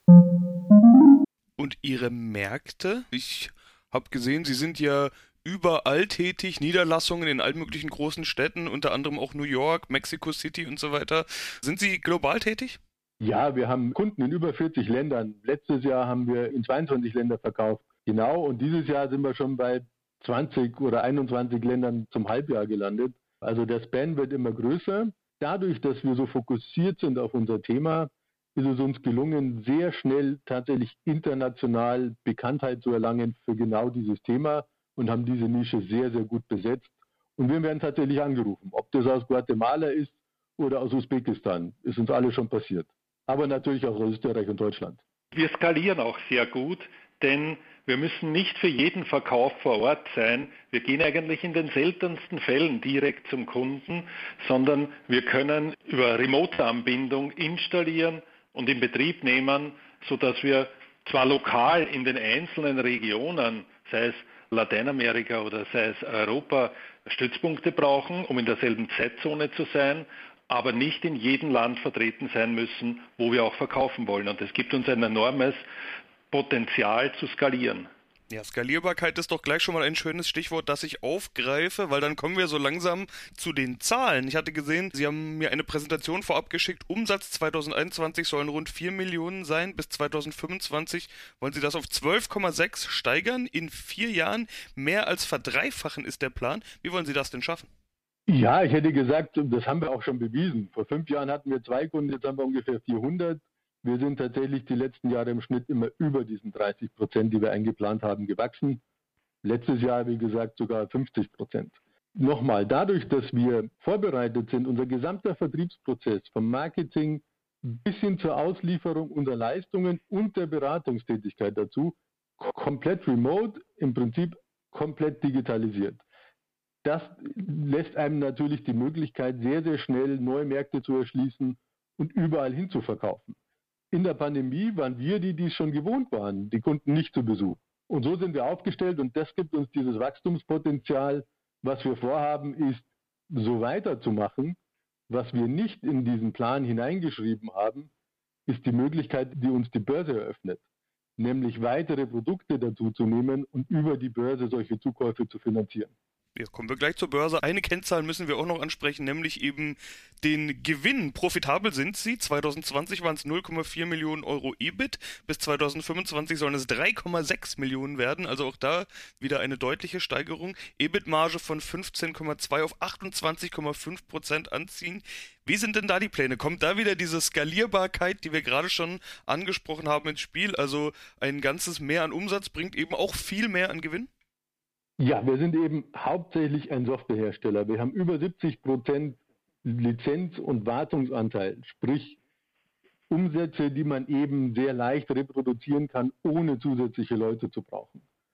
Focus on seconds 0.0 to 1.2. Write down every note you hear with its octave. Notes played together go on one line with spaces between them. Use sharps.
F3
G#3
A#3
C4
D#4
C#4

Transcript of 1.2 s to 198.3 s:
Und Ihre Märkte? Ich habe gesehen, Sie sind ja überall tätig, Niederlassungen in allen möglichen großen Städten, unter anderem auch New York, Mexico City und so weiter. Sind Sie global tätig? Ja, wir haben Kunden in über 40 Ländern. Letztes Jahr haben wir in 22 Länder verkauft. Genau, und dieses Jahr sind wir schon bei 20 oder 21 Ländern zum Halbjahr gelandet. Also der Span wird immer größer. Dadurch, dass wir so fokussiert sind auf unser Thema, ist es uns gelungen, sehr schnell tatsächlich international Bekanntheit zu erlangen für genau dieses Thema und haben diese Nische sehr, sehr gut besetzt. Und wir werden tatsächlich angerufen. Ob das aus Guatemala ist oder aus Usbekistan, ist uns alle schon passiert. Aber natürlich auch aus Österreich und Deutschland. Wir skalieren auch sehr gut, denn wir müssen nicht für jeden Verkauf vor Ort sein. Wir gehen eigentlich in den seltensten Fällen direkt zum Kunden, sondern wir können über Remote-Anbindung installieren und in Betrieb nehmen, sodass wir zwar lokal in den einzelnen Regionen, sei es Lateinamerika oder sei es Europa, Stützpunkte brauchen, um in derselben Zeitzone zu sein, aber nicht in jedem Land vertreten sein müssen, wo wir auch verkaufen wollen. Und es gibt uns ein enormes Potenzial zu skalieren. Ja, Skalierbarkeit ist doch gleich schon mal ein schönes Stichwort, das ich aufgreife, weil dann kommen wir so langsam zu den Zahlen. Ich hatte gesehen, Sie haben mir eine Präsentation vorab geschickt. Umsatz 2021 sollen rund 4 Millionen sein. Bis 2025 wollen Sie das auf 12,6 steigern. In vier Jahren mehr als verdreifachen ist der Plan. Wie wollen Sie das denn schaffen? Ja, ich hätte gesagt, das haben wir auch schon bewiesen. Vor fünf Jahren hatten wir zwei Kunden, jetzt haben wir ungefähr 400. Wir sind tatsächlich die letzten Jahre im Schnitt immer über diesen 30 Prozent, die wir eingeplant haben, gewachsen. Letztes Jahr, wie gesagt, sogar 50 Prozent. Nochmal, dadurch, dass wir vorbereitet sind, unser gesamter Vertriebsprozess vom Marketing bis hin zur Auslieferung unserer Leistungen und der Beratungstätigkeit dazu, komplett remote, im Prinzip komplett digitalisiert. Das lässt einem natürlich die Möglichkeit, sehr, sehr schnell neue Märkte zu erschließen und überall hin zu verkaufen. In der Pandemie waren wir die, die schon gewohnt waren, die Kunden nicht zu besuchen. Und so sind wir aufgestellt und das gibt uns dieses Wachstumspotenzial. Was wir vorhaben, ist, so weiterzumachen. Was wir nicht in diesen Plan hineingeschrieben haben, ist die Möglichkeit, die uns die Börse eröffnet, nämlich weitere Produkte dazu zu nehmen und über die Börse solche Zukäufe zu finanzieren. Jetzt kommen wir gleich zur Börse. Eine Kennzahl müssen wir auch noch ansprechen, nämlich eben den Gewinn. Profitabel sind sie. 2020 waren es 0,4 Millionen Euro EBIT. Bis 2025 sollen es 3,6 Millionen werden. Also auch da wieder eine deutliche Steigerung. EBIT-Marge von 15,2 auf 28,5 Prozent anziehen. Wie sind denn da die Pläne? Kommt da wieder diese Skalierbarkeit, die wir gerade schon angesprochen haben, ins Spiel? Also ein ganzes Mehr an Umsatz bringt eben auch viel mehr an Gewinn? Ja, wir sind eben hauptsächlich ein Softwarehersteller. Wir haben über 70 Prozent Lizenz- und Wartungsanteil, sprich Umsätze, die man eben sehr leicht reproduzieren kann, ohne zusätzliche Leute zu brauchen.